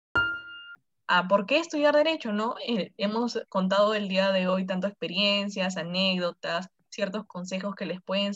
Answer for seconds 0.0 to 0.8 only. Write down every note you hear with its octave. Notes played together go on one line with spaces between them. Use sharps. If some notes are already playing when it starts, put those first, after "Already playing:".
F6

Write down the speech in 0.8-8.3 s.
a por qué estudiar derecho, ¿no? Eh, hemos contado el día de hoy tanto experiencias, anécdotas, ciertos consejos que les pueden